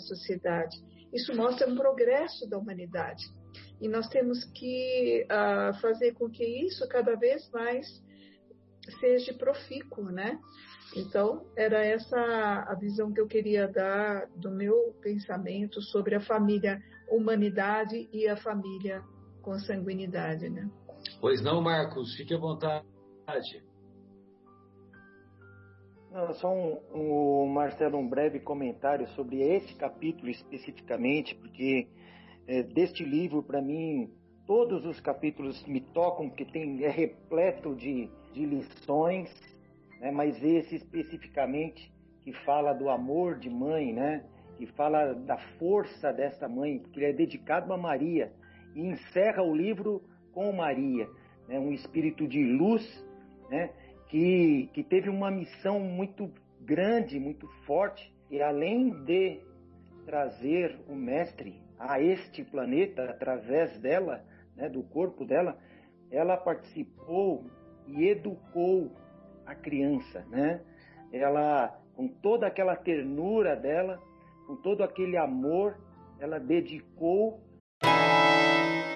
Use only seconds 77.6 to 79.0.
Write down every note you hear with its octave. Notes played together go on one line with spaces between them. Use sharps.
D3 E3 C#4 D#4 E5 G#5